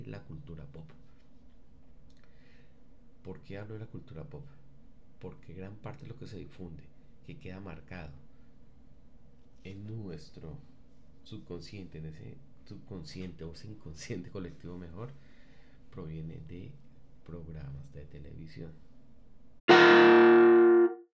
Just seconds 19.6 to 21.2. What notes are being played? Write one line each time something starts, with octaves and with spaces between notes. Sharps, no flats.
F4 A#4 F#5